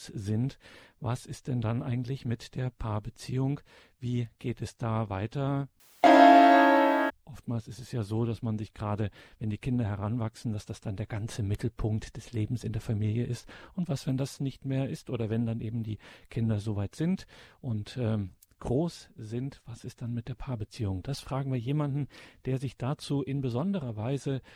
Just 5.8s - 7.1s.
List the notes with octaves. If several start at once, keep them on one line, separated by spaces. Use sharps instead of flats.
C#4 D#4 E4 A4 C#5 F5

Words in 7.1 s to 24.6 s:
Oftmals ist es ja so, dass man sich gerade, wenn die Kinder heranwachsen, dass das dann der ganze Mittelpunkt des Lebens in der Familie ist. Und was, wenn das nicht mehr ist oder wenn dann eben die Kinder soweit sind und ähm, groß sind, was ist dann mit der Paarbeziehung? Das fragen wir jemanden, der sich dazu in besonderer Weise